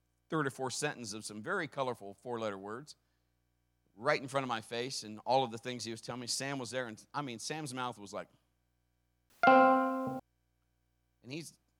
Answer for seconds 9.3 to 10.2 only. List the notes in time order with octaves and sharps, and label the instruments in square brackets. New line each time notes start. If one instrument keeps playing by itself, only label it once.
[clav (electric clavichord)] C4 F5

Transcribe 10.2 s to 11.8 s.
and he's